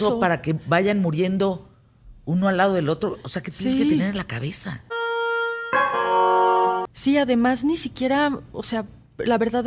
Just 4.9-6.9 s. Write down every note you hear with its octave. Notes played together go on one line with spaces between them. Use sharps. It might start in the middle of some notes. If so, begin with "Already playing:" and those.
A#4
C5 C#5 G#5
F#3 A#3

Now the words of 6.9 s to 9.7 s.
Sí, además ni siquiera, o sea, la verdad